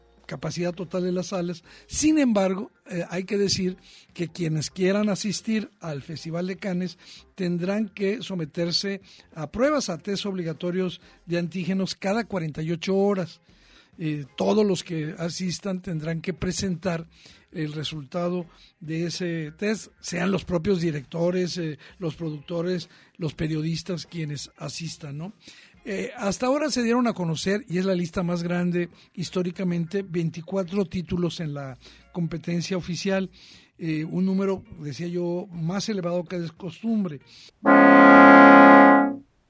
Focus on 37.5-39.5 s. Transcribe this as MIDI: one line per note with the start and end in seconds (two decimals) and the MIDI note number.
37.65 39.15 45
37.65 39.15 53
37.65 39.15 56
37.65 39.15 59
37.65 39.15 61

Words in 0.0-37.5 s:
capacidad total de las salas. Sin embargo, eh, hay que decir que quienes quieran asistir al Festival de Cannes tendrán que someterse a pruebas, a test obligatorios de antígenos cada 48 horas. Eh, todos los que asistan tendrán que presentar el resultado de ese test, sean los propios directores, eh, los productores, los periodistas quienes asistan, ¿no? Eh, hasta ahora se dieron a conocer, y es la lista más grande históricamente, 24 títulos en la competencia oficial, un número, decía yo, más elevado que es costumbre.